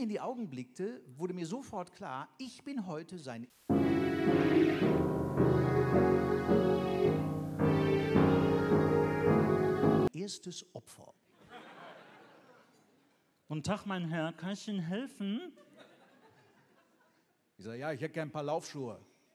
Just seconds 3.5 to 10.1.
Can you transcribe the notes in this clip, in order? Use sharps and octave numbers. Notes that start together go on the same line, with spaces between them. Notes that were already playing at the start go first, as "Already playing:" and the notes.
G#1 F#2 C#3 F3 G#3 E4 F#4
G#1 F#2 C#3 F3 G#3 D#4 F4
F1 E2 C3 D#3 F#3
F1 E2 C3 D#3 F#3 F#4 G#4
E2 C#3 F#3 A#3 C#4
E2 C#3 F#3 A#3 C#4
G#1 F#2 D#3
G#1 F#2 D#3 G4 A4
G#1 F#2 D#3 F#3 G#4 A#4
G#1 F#2 D#3 F#3 G#4 A#4
G#1 F#2 C#3 E3 A3 F#4 G#4
G#1 F#2 C#3 E3 A3